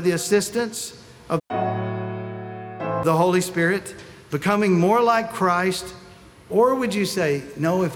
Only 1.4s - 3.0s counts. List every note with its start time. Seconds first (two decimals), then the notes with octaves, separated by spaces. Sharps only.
1.50 A2 F#3 D#5 F#5
2.80 A2 E3 C5 E5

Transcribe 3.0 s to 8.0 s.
the Holy Spirit, becoming more like Christ? Or would you say, no, if